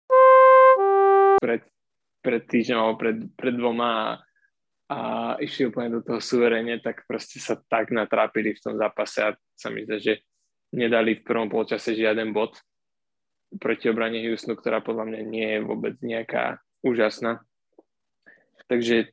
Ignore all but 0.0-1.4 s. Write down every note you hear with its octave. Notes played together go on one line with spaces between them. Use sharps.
C5
G4